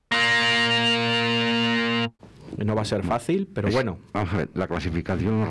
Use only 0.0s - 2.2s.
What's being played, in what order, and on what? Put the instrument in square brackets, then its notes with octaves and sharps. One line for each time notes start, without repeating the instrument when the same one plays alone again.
[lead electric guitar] A#2 A#3